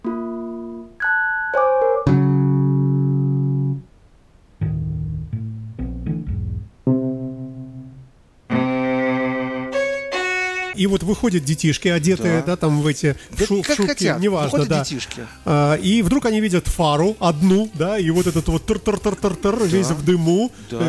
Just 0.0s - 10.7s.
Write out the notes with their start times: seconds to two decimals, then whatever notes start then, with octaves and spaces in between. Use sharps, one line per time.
0.05 A#3 F4
1.00 A5 F#6 G#6
1.54 C5 C#5 G#5 D6
1.82 A#4
2.07 C#3 F#3
4.61 F1 D2 A2 D#3
5.33 A2
5.79 A#1 B3 C4
6.06 D3 E3 A3
6.26 B1 E2 G#2
6.87 C3
8.48 C3
9.71 C#5
10.11 F#4